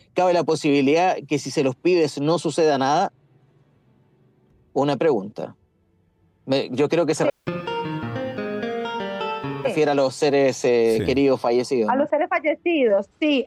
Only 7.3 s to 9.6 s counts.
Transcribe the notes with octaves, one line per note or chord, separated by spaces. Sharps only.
F3
A#4
D#3
A#2
C4
G#3
A#3
A#4
G3
A4
C#3